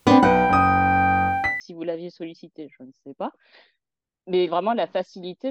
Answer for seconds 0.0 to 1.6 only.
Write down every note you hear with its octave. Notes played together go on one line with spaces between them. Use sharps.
B3 C4 D4
B1 B4 F#5 G5
F#1 D#6
B6